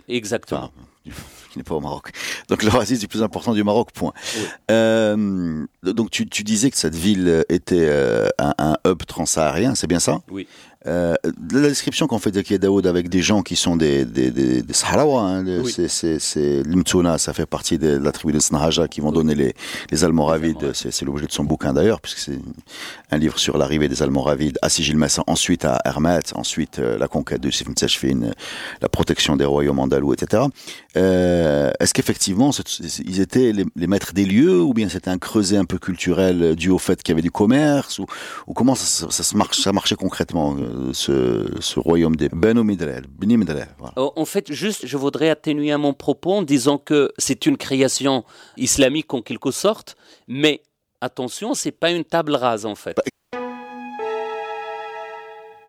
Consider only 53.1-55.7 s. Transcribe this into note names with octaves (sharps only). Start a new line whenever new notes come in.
B3 G#5
A4 E5 A#5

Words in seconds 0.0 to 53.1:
Exactement. Enfin, qui n'est pas au Maroc. Donc l'oasis du plus important du Maroc, point. Euh, donc tu, tu, disais que cette ville était euh, un, un, hub transsaharien, c'est bien ça? Oui. Euh, la description qu'on fait de Daoud avec des gens qui sont des, des, des, des Sahraouis, hein, oui. c'est l'Imtsuna, ça fait partie de la tribu de Snahaja qui vont oui. donner les, les Almoravides, c'est l'objet de son bouquin d'ailleurs, puisque c'est un livre sur l'arrivée des Almoravides à Sigilmassa, ensuite à Hermet, ensuite euh, la conquête de Sifn Teshfin, la protection des royaumes andalous, etc. Euh, Est-ce qu'effectivement ils étaient les, les, maîtres des lieux ou bien c'était un creuset un peu culturel dû au fait qu'il y avait du commerce ou, ou comment ça, ça, ça, marche, ça marchait concrètement ce, ce, royaume des Bni Midrel. Voilà. En fait, juste, je voudrais atténuer mon propos en disant que c'est une création islamique en quelque sorte, mais attention, c'est pas une table rase en fait.